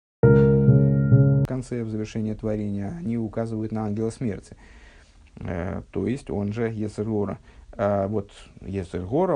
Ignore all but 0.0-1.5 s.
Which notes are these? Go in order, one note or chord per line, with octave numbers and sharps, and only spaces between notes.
C#2 A#4
C#3
C#3